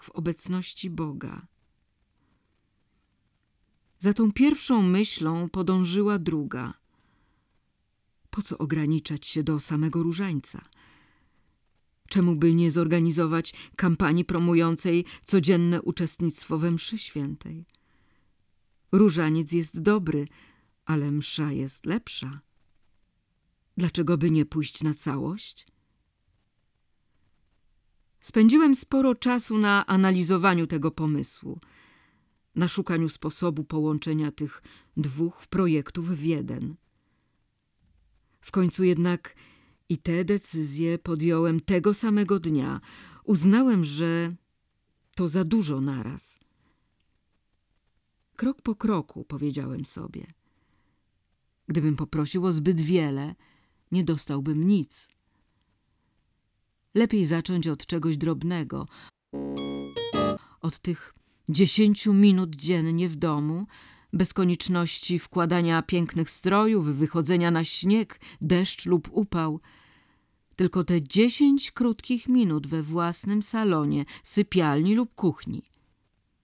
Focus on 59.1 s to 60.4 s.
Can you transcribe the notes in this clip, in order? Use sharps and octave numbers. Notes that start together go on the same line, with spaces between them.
C#2
C#6
A#4
D2 G2 G#4 E5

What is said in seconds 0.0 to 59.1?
w obecności Boga. Za tą pierwszą myślą podążyła druga. Po co ograniczać się do samego różańca? Czemu by nie zorganizować kampanii promującej codzienne uczestnictwo we mszy świętej? Różaniec jest dobry, ale msza jest lepsza. Dlaczego by nie pójść na całość? Spędziłem sporo czasu na analizowaniu tego pomysłu, na szukaniu sposobu połączenia tych dwóch projektów w jeden. W końcu jednak i te decyzje podjąłem tego samego dnia. Uznałem, że to za dużo naraz. Krok po kroku, powiedziałem sobie– Gdybym poprosił o zbyt wiele, nie dostałbym nic. Lepiej zacząć od czegoś drobnego,